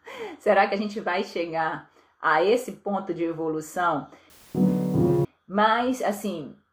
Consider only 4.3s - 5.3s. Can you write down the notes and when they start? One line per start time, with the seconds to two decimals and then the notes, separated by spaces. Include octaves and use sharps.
4.54 D3 F#3 B3 D#4
4.94 D#2 C#3 F3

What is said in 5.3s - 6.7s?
Mas, assim,